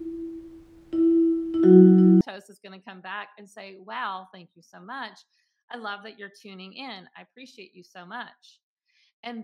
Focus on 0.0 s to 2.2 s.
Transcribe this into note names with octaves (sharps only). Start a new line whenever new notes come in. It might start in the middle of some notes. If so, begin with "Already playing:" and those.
Already playing: E4
E4
E4
F#3 F#4
E4